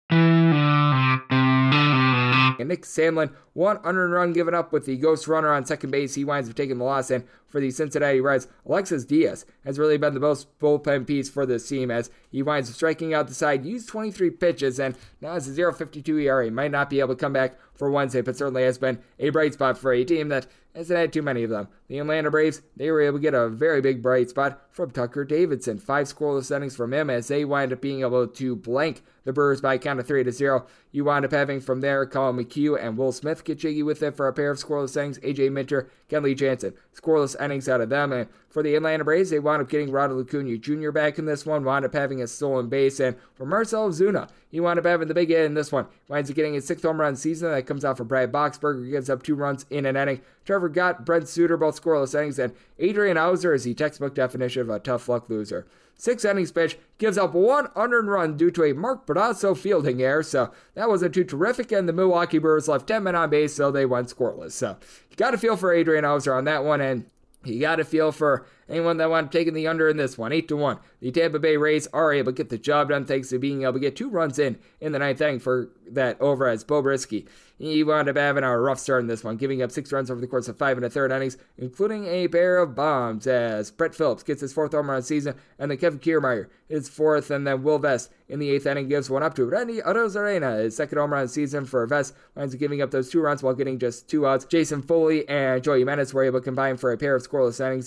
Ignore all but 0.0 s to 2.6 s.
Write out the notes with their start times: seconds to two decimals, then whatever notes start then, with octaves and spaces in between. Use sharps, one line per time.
0.12 E3
0.52 D3
0.92 C3
1.31 C3
1.72 D3
1.92 C3
2.13 B2
2.32 C3